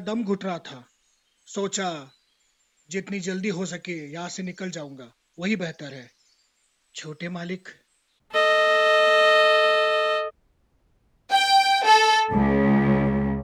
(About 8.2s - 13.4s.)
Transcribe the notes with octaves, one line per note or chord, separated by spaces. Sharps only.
A4 D#5
G5
A4
C#2